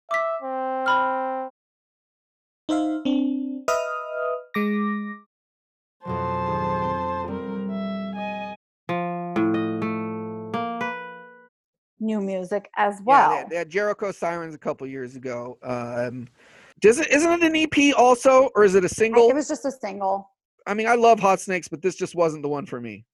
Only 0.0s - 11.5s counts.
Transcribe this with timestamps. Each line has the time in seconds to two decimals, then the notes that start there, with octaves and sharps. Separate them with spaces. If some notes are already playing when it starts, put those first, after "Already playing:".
0.11 E5 D6 B6
0.43 C4
0.86 B5 F6
2.69 D#4 C5 E5 F5
3.05 C4 D4
3.68 B4 D#5 E5 D#6 F6
4.54 G#3 D6 A#6
6.05 F2 B2 F#3 C5 A5
6.46 G#1 G#4
6.82 C4 G5
7.28 G3 C4 A#4
7.71 E5
8.16 D#5 G#5
8.89 F3
9.36 A2
9.54 D#5
9.82 A3
10.54 A#3
10.81 B4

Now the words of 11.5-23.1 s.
new music as well. Yeah, they, they had Jericho Sirens a couple years ago. Um, does it isn't it an EP also, or is it a single? it was just a single. I mean, I love Hot Snakes, but this just wasn't the one for me.